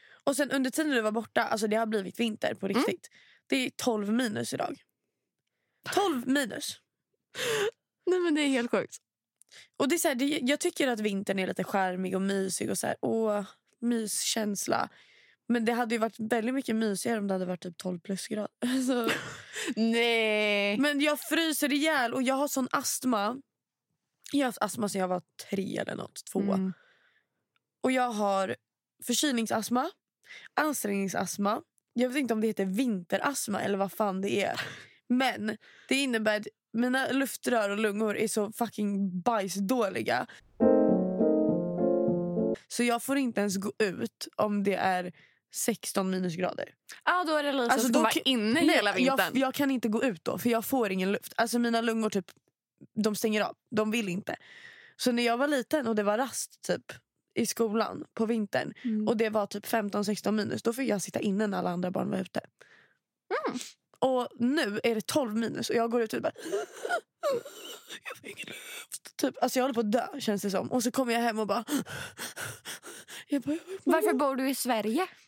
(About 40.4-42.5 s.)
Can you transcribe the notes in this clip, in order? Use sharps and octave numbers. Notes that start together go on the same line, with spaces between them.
A3 C4 D#4 A#4
F#3
A3 C4 D#4 A#4
F3
A3 C#4 F4 C5
F3
A3 C#4 F4